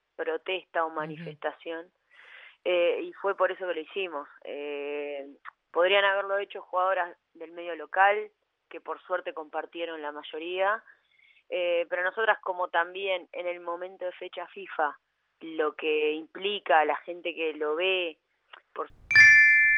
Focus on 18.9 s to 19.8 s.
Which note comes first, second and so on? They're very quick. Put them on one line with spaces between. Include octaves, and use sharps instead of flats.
D7 A6 C7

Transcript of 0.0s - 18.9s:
protesta o manifestación, eh, y fue por eso que lo hicimos. Eh, podrían haberlo hecho jugadoras del medio local, que por suerte compartieron la mayoría, eh, pero nosotras como también en el momento de fecha FIFA, lo que implica a la gente que lo ve, por